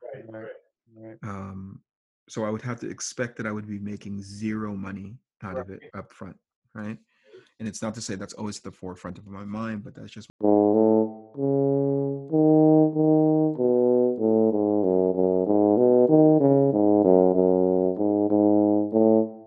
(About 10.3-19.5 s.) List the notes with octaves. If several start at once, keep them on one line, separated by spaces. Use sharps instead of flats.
G#2
A2
C#3
D#3
D#3
B2
A2
G#2
F#2
F#2
G#2
B2
D#3
C#3
G#2
F#2
F#2
G#2
G#2
A2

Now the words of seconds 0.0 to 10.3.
Right, right, right. Um, so I would have to expect that I would be making zero money out right. of it up front, right? and it's not to say that's always at the forefront of my mind but that's just